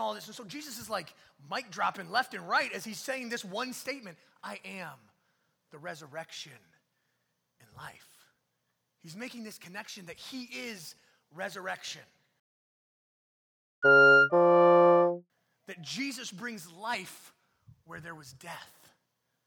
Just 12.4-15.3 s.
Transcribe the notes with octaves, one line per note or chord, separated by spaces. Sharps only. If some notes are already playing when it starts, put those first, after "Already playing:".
C#3 F6
F3 D5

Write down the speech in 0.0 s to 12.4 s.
all this. And so Jesus is like mic dropping left and right as he's saying this one statement I am the resurrection and life. He's making this connection that he is resurrection